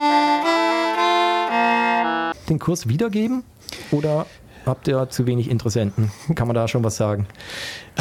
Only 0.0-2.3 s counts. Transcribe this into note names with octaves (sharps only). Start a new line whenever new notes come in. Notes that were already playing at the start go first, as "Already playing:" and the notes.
Already playing: D4
F3
F3
G3 E4
A3
A#3
A3
A3 F4
F3 A#3
E3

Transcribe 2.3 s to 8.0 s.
den Kurs wiedergeben? Oder habt ihr zu wenig Interessenten? Kann man da schon was sagen?